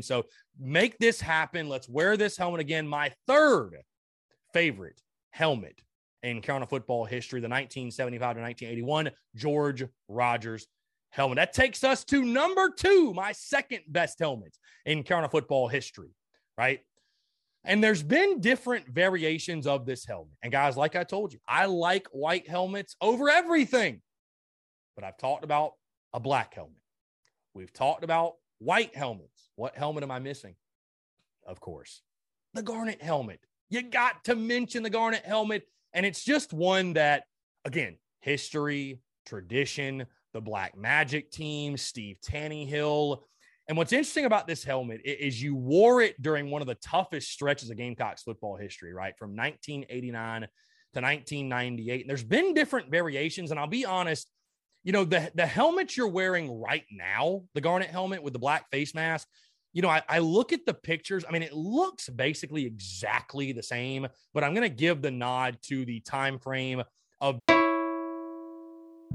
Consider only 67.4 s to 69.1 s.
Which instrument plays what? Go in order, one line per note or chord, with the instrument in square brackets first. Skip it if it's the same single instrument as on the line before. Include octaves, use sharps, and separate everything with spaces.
[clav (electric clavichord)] E4 C#5